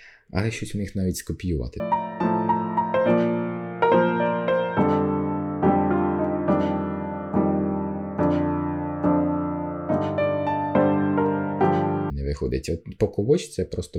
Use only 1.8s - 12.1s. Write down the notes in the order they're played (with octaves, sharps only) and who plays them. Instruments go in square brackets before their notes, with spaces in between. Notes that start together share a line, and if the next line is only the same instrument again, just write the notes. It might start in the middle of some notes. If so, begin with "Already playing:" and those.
Already playing: [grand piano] A2 F3 D5
A#5
A2 F3 A5
A#5
A#5
C5
A#2 F3 D5
A#4
A#2 F3 C5
D5
C5
F2 D3 G3 A4
F2 D3 G3 G4
F4
D#4
F2 D#3 G3 D4
F2 D#3 G3
F2 D3 F3 D4
F2 D3 F3 D4
G2 D3 G3 D#4
D5
A5
G2 D3 G3 C5
A#4
G2 D3 F3 G4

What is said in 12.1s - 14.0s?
не виходить. От Poco це просто